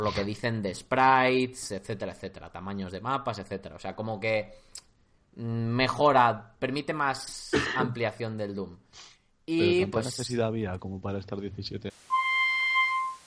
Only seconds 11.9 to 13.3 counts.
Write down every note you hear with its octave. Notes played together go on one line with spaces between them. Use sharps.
C6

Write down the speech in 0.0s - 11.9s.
lo que dicen de sprites, etcétera, etcétera, tamaños de mapas, etcétera, o sea, como que mm, mejora, permite más ampliación del Doom. Y pues necesidad había como para estar 17